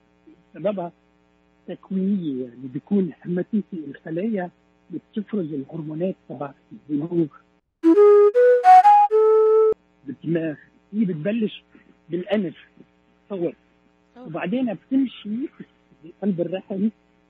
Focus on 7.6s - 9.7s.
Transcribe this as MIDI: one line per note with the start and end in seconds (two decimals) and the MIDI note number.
7.84 7.93 64
7.95 8.28 68
8.35 8.53 71
8.65 8.80 78
8.84 9.05 80
9.11 9.70 69